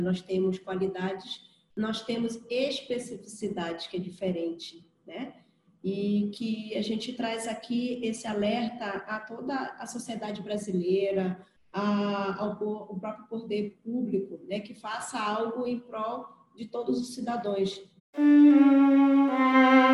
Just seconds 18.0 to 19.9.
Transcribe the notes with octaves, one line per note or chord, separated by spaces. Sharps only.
D4
C#4
C4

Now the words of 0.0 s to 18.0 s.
nós temos qualidades, nós temos especificidades que é diferente, né? E que a gente traz aqui esse alerta a toda a sociedade brasileira, a, ao, próprio poder público, né, que faça algo em prol de todos os cidadãos,